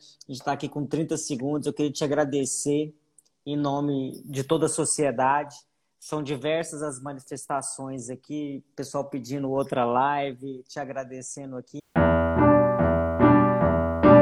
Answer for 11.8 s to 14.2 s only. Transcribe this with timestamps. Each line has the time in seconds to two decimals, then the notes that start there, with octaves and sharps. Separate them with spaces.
11.96 E2
12.36 B2 G3 D4
12.79 E2
13.19 B2 G3 D4
13.61 E2
14.03 B2 G3 D4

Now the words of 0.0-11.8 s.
A gente está aqui com 30 segundos. Eu queria te agradecer em nome de toda a sociedade. São diversas as manifestações aqui, pessoal pedindo outra live, te agradecendo aqui.